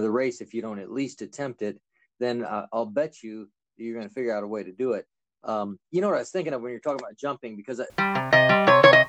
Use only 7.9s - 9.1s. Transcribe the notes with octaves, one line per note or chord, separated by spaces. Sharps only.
G3
C3
C3 D#5
G3
C3 C#5
C3 C#5
D#5